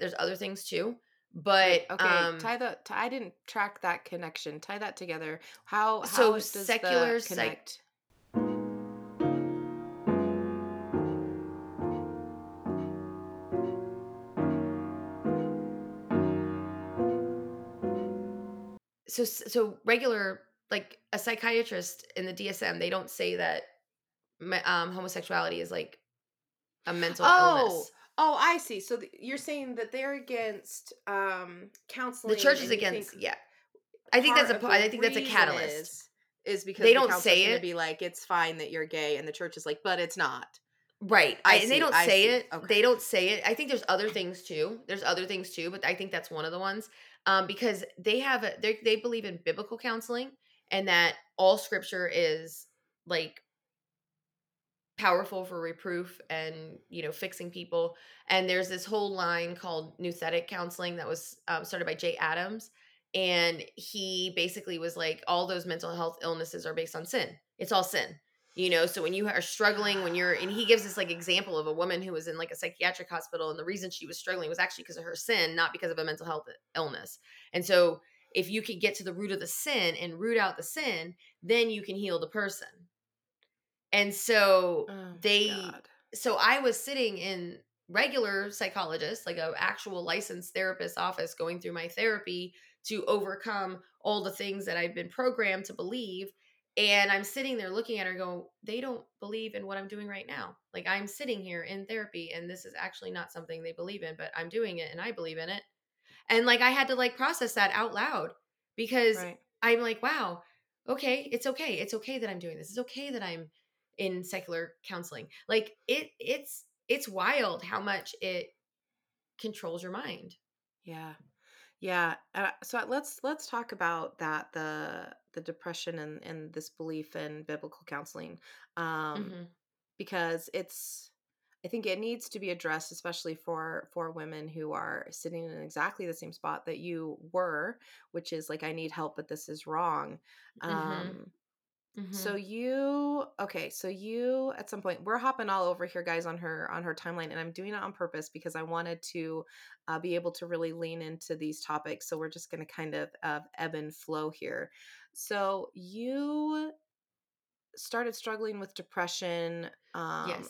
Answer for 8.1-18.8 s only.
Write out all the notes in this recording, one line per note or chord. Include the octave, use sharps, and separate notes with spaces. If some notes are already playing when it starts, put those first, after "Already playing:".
A#2 G#3 B3 D#4
C#3 F3 A#3 D#4
F#2 F3 G#3 B3
F2 D#3 F#3
F2 D#3 A#3 F4
F#2 D#3 F#3
A#2 F#3 C#4 F4
F#2 D#3 A#3 C#4 F4
D#3 G#3 B3 F4
F#2 D#3 F#3
A#2 F3 B3 F4
G#2 F#3 B3 F4